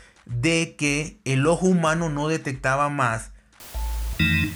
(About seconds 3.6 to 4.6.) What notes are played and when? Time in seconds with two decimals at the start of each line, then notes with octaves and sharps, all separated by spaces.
3.74 A1
4.20 F2 D#3 E3 A3 D#4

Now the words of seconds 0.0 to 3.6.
de que el ojo humano no detectaba más